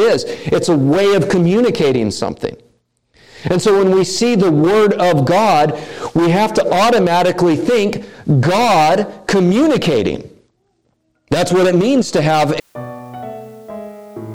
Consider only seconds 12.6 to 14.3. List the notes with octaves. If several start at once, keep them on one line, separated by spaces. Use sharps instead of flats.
B2 D5
F#5
A3 E5
G#3 E5
A2